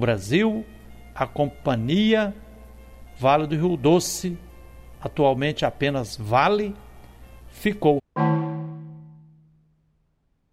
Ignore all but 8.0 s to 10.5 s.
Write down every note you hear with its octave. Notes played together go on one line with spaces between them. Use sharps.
D#3 A3 E4 C#5 F#5 A5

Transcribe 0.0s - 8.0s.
Brasil, a companhia Vale do Rio Doce, atualmente apenas Vale, ficou